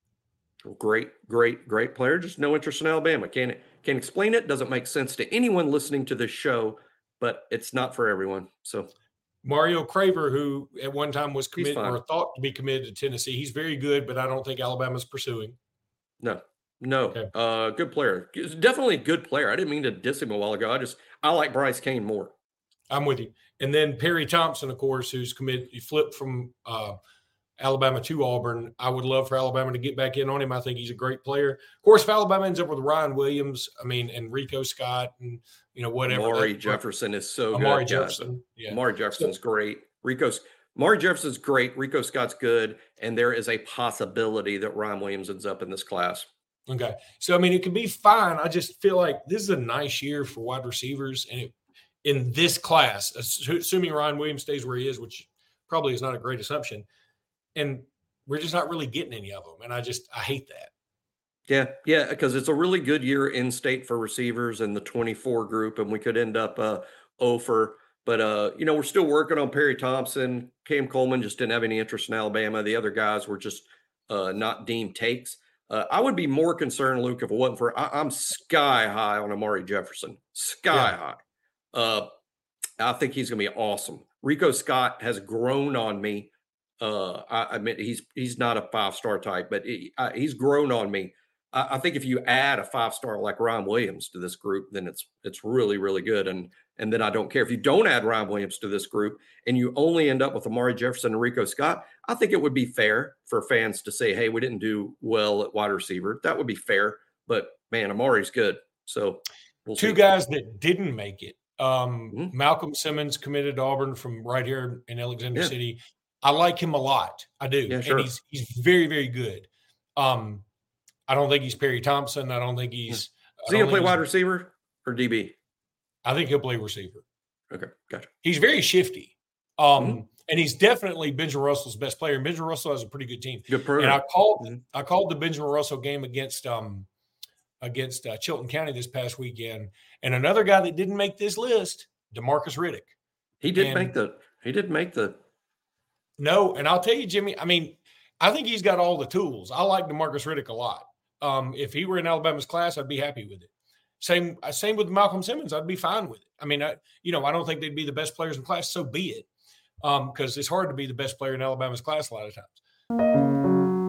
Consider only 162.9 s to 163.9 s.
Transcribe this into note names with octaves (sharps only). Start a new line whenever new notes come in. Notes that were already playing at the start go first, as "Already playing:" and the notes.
Already playing: A#3
D#5
C#3
F#3